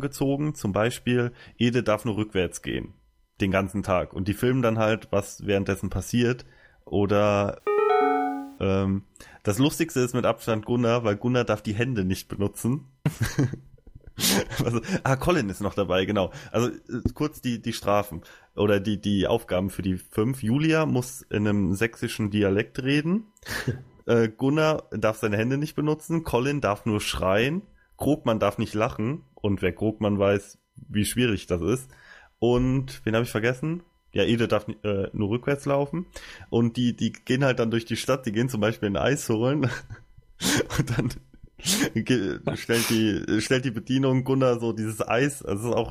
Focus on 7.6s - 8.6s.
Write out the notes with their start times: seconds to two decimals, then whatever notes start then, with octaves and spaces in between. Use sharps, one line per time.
7.67 G#4
7.78 A4
7.90 F#5
8.01 C#4